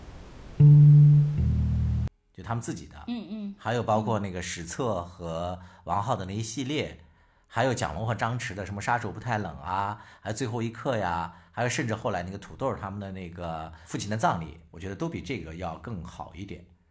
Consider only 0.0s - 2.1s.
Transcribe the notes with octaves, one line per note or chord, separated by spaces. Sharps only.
D3
D#1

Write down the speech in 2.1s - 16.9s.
就他们自己的。嗯嗯。还有包括那个史册和王浩的那一系列。还有蒋龙和张弛的什么杀手不太冷啊，还有最后一刻呀，还有甚至后来那个土豆他们的那个父亲的葬礼，我觉得都比这个要更好一点。